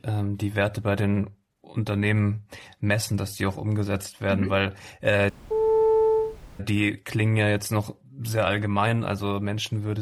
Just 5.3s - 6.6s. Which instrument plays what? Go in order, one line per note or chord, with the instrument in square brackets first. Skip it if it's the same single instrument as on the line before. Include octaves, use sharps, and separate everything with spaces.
[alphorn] A4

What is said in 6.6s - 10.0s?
die klingen ja jetzt noch sehr allgemein, also Menschenwürde,